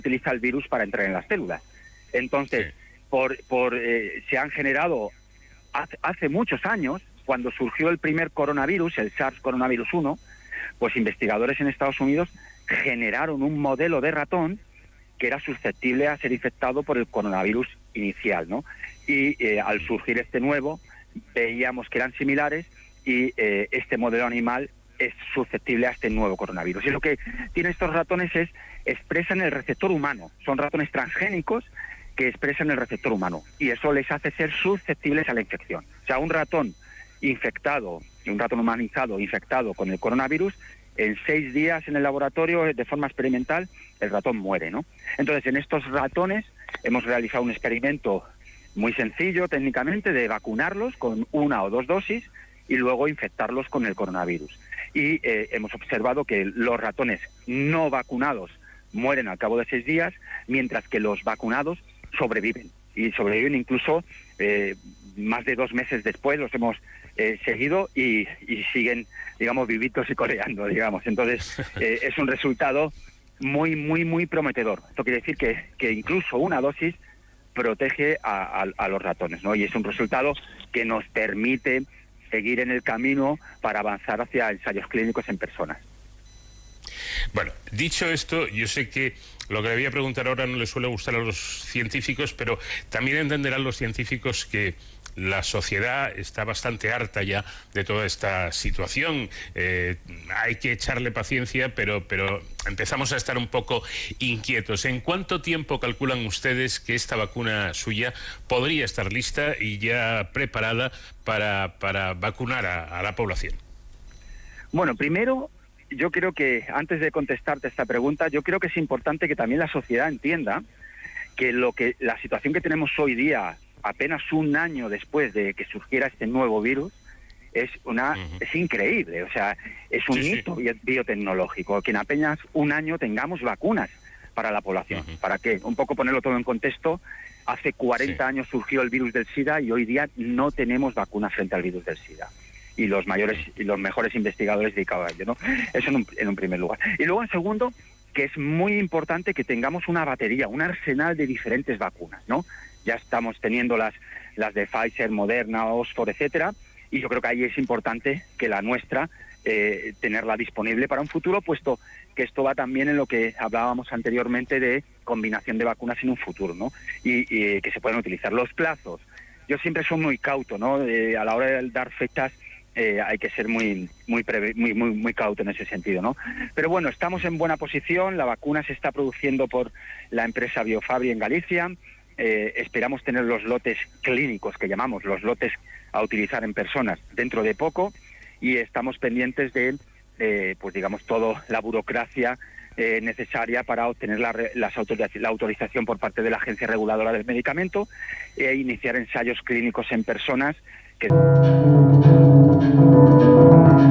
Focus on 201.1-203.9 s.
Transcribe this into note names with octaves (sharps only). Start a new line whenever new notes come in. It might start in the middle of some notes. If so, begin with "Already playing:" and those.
Already playing: C#3 E3
D3
C#3
D3
C#3 E3
D3
C#3
D3
C#3
D3
C#3 E3
B3 D4
B3 D4
B3 D4
C#3 E3
C#3 E3
C#3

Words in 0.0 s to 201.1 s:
utiliza el virus para entrar en las células. Entonces, sí. por, por, eh, se han generado hace, hace, muchos años, cuando surgió el primer coronavirus, el SARS coronavirus 1, pues investigadores en Estados Unidos generaron un modelo de ratón que era susceptible a ser infectado por el coronavirus inicial, ¿no? Y eh, al surgir este nuevo, veíamos que eran similares y eh, este modelo animal es susceptible a este nuevo coronavirus. Y lo que tienen estos ratones es, expresan el receptor humano. Son ratones transgénicos que expresan el receptor humano. Y eso les hace ser susceptibles a la infección. O sea, un ratón infectado, un ratón humanizado infectado con el coronavirus, en seis días en el laboratorio, de forma experimental, el ratón muere, ¿no? Entonces, en estos ratones hemos realizado un experimento muy sencillo técnicamente de vacunarlos con una o dos dosis y luego infectarlos con el coronavirus y eh, hemos observado que los ratones no vacunados mueren al cabo de seis días, mientras que los vacunados sobreviven y sobreviven incluso eh, más de dos meses después, los hemos eh, seguido y, y, siguen, digamos, vivitos y coleando, digamos. Entonces, es un resultado muy, muy, muy prometedor. Esto quiere decir que, que incluso una dosis protege a, a, a los ratones, ¿no? Y es un resultado que nos permite seguir en el camino para avanzar hacia ensayos clínicos en personas. Bueno, dicho esto, yo sé que lo que le voy a preguntar ahora no le suele gustar a los científicos, pero también entenderán los científicos que la sociedad está bastante harta ya de toda esta situación. Eh, hay que echarle paciencia, pero, pero empezamos a estar un poco inquietos. ¿En cuánto tiempo calculan ustedes que esta vacuna suya podría estar lista y ya preparada para, para vacunar a, a la población? Bueno, primero yo creo que antes de contestarte esta pregunta, yo creo que es importante que también la sociedad entienda que lo que la situación que tenemos hoy día, apenas un año después de que surgiera este nuevo virus, es una uh -huh. es increíble, o sea, es un sí, hito sí. biotecnológico que en apenas un año tengamos vacunas para la población. Uh -huh. ¿Para qué? Un poco ponerlo todo en contexto. Hace 40 sí. años surgió el virus del SIDA y hoy día no tenemos vacunas frente al virus del SIDA y los mayores y los mejores investigadores dedicados a ello, ¿no? Eso en un, en un primer lugar. Y luego en segundo, que es muy importante que tengamos una batería, un arsenal de diferentes vacunas, ¿no? Ya estamos teniendo las, las de Pfizer, Moderna, Oxford, etcétera, y yo creo que ahí es importante que la nuestra eh, tenerla disponible para un futuro, puesto que esto va también en lo que hablábamos anteriormente de combinación de vacunas en un futuro, ¿no? Y, que se pueden utilizar los plazos. Yo siempre soy muy cauto, ¿no? Eh, a la hora de dar fechas eh, hay que ser muy, muy, muy, muy, muy cauto en ese sentido, ¿no? Pero bueno, estamos en buena posición, la vacuna se está produciendo por la empresa Biofabri en Galicia, eh, esperamos tener los lotes clínicos que llamamos, los lotes a utilizar en personas dentro de poco y estamos pendientes de, eh, pues digamos, toda la burocracia eh, necesaria para obtener la, las la autorización por parte de la Agencia Reguladora del Medicamento e iniciar ensayos clínicos en personas que